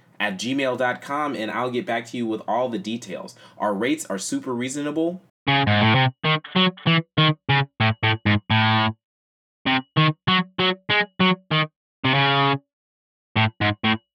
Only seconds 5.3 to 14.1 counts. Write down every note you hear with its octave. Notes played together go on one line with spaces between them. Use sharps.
C#3
G#2
A2
C3
D#3
F#3
E3
D#3
C#3
A2
A2
G#2
A2
C3
D#3
F#3
F#3
G#3
F#3
D#3
C3
C#3
A2
G#2
A2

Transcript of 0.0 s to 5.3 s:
at gmail.com, and I'll get back to you with all the details. Our rates are super reasonable.